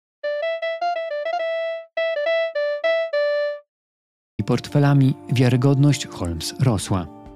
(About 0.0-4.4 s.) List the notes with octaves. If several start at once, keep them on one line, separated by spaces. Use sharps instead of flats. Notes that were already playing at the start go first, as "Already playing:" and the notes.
D5
E5
E5
F5
E5
D5
E5
F5
E5
E5
D5
E5
D5
E5
D5